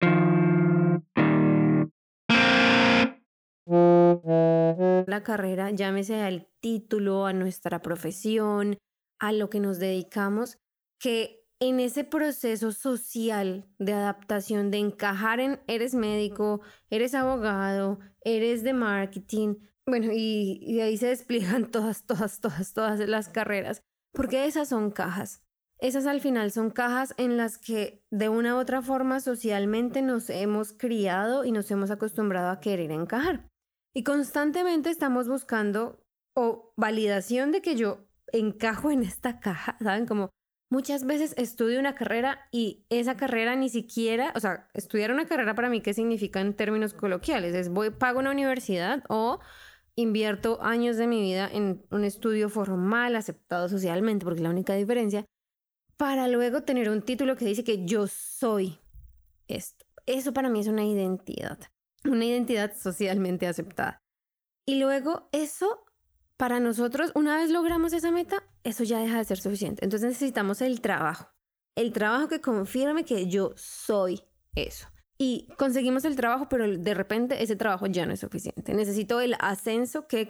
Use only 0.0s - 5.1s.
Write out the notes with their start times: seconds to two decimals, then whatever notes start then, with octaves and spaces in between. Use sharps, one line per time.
0.03 D#3 F3
1.17 A#2 D#3 G3
2.30 A#3 C4
3.69 F3
4.26 E3
4.77 F#3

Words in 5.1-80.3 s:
la carrera, llámese al título, a nuestra profesión, a lo que nos dedicamos, que en ese proceso social de adaptación, de encajar en eres médico, eres abogado, eres de marketing, bueno, y, y ahí se despliegan todas, todas, todas, todas las carreras, porque esas son cajas. Esas al final son cajas en las que de una u otra forma socialmente nos hemos criado y nos hemos acostumbrado a querer encajar. Y constantemente estamos buscando o validación de que yo encajo en esta caja, ¿saben? Como muchas veces estudio una carrera y esa carrera ni siquiera, o sea, estudiar una carrera para mí, ¿qué significa en términos coloquiales? Es voy, pago una universidad o invierto años de mi vida en un estudio formal aceptado socialmente, porque la única diferencia, para luego tener un título que dice que yo soy esto. Eso para mí es una identidad, una identidad socialmente aceptada. Y luego eso, para nosotros, una vez logramos esa meta, eso ya deja de ser suficiente. Entonces necesitamos el trabajo, el trabajo que confirme que yo soy eso y conseguimos el trabajo, pero de repente ese trabajo ya no es suficiente. Necesito el ascenso que